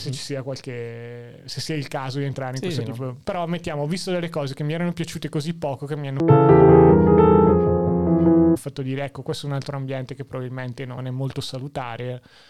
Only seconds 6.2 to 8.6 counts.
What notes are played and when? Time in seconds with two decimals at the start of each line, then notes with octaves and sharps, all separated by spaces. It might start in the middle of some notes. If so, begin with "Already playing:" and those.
Already playing: E3
6.28 C#3 A4
6.49 E2 G4
6.60 G4
6.68 E2 G#4
6.88 G2 A#4
7.07 D#3 G#4
7.18 A4
7.27 G2
7.46 F2 G#4
7.67 F2
7.87 F2
8.07 E3
8.26 E3